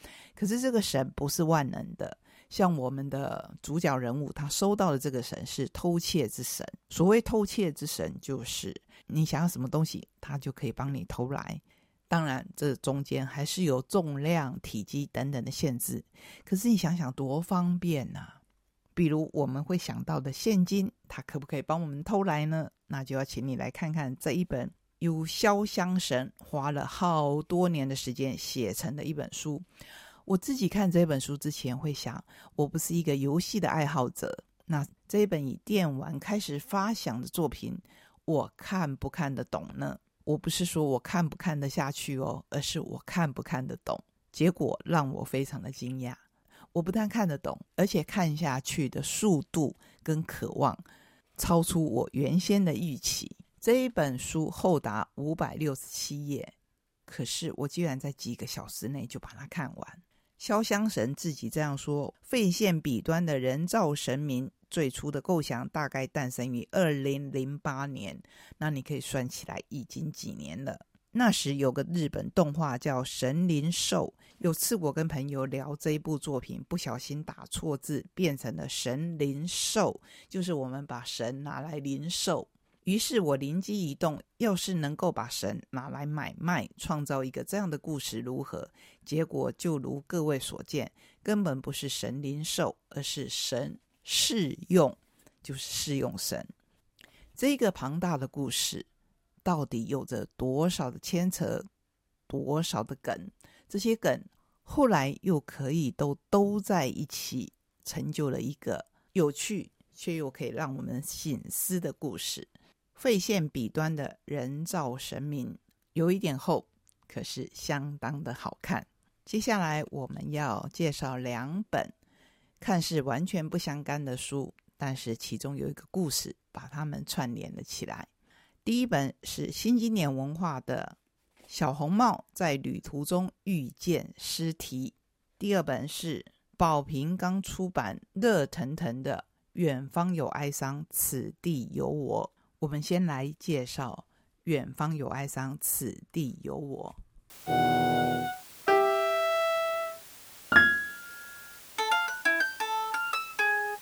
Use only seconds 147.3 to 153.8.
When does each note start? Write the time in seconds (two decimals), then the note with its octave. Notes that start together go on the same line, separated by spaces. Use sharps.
147.48 E2 B2 D#3 F#5
148.68 G4 E5
150.52 F6 G#6
151.78 A4
151.91 F5
152.08 F#6
152.25 E4
152.40 G6
152.60 A4
152.94 F6
153.13 E6
153.39 G#4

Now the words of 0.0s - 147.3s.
可是这个神不是万能的，像我们的主角人物，他收到的这个神是偷窃之神。所谓偷窃之神，就是你想要什么东西，他就可以帮你偷来。当然，这中间还是有重量、体积等等的限制。可是你想想，多方便呐！比如我们会想到的现金，它可不可以帮我们偷来呢？那就要请你来看看这一本由潇湘神花了好多年的时间写成的一本书。我自己看这本书之前会想，我不是一个游戏的爱好者，那这一本以电玩开始发想的作品，我看不看得懂呢？我不是说我看不看得下去哦，而是我看不看得懂。结果让我非常的惊讶。我不但看得懂，而且看下去的速度跟渴望超出我原先的预期。这一本书厚达五百六十七页，可是我居然在几个小时内就把它看完。潇湘神自己这样说：“费线彼端的人造神明，最初的构想大概诞生于二零零八年，那你可以算起来已经几年了。”那时有个日本动画叫《神灵兽》，有次我跟朋友聊这一部作品，不小心打错字，变成了“神灵兽”，就是我们把神拿来零售。于是我灵机一动，要是能够把神拿来买卖，创造一个这样的故事如何？结果就如各位所见，根本不是神灵兽，而是神试用，就是试用神。这个庞大的故事。到底有着多少的牵扯，多少的梗？这些梗后来又可以都都在一起，成就了一个有趣却又可以让我们醒思的故事。费线彼端的人造神明有一点厚，可是相当的好看。接下来我们要介绍两本看似完全不相干的书，但是其中有一个故事把它们串联了起来。第一本是新经典文化的《小红帽在旅途中遇见尸体》，第二本是宝瓶刚出版热腾腾的《远方有哀伤，此地有我》。我们先来介绍《远方有哀伤，此地有我》，